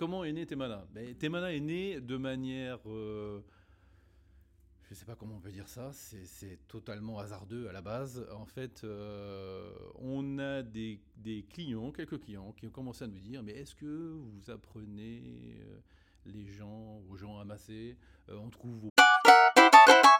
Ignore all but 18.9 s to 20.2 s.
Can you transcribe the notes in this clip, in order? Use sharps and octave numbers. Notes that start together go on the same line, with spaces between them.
F#5 G#5 D6
A#4 E5 F#5
E4 G4 C5 F#5
C#5 E5 A5 D#6
E4 A4 C5 F#5
E5 G#5 C#6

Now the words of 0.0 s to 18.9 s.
comment est né Temana? Ben, Temana est né de manière... Euh, je ne sais pas comment on peut dire ça, c'est totalement hasardeux à la base. En fait, euh, on a des, clients, quelques clients, qui ont commencé à nous dire, mais est-ce que vous apprenez les gens, aux gens amassés. Euh, on trouve vos